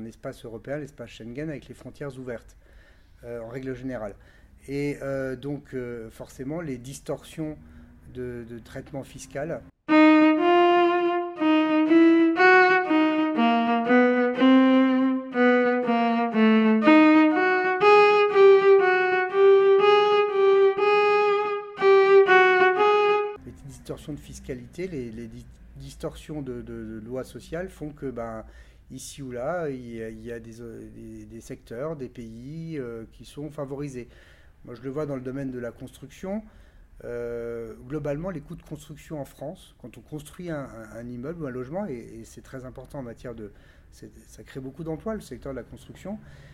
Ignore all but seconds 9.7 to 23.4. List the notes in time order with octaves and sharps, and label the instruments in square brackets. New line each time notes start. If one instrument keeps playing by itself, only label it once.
[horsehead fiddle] D#4
F4
D#4
E4
F#4
D#4
A#3
B3
C4
B3
A#3
A3
D#4
F#4
G#4
G4
F#4
G4
G#4
G4
G#4
G4
F#4
G#4